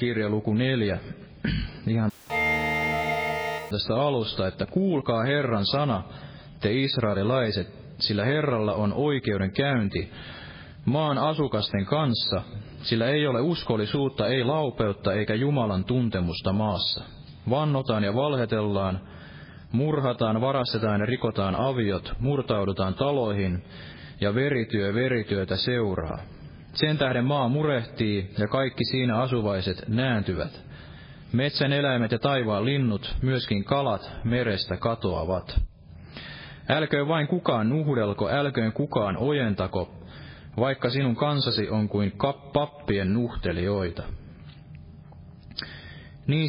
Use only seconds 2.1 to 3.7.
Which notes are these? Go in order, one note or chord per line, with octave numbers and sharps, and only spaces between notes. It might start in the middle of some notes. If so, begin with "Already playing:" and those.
D#2 A4 A#4 D#5 F5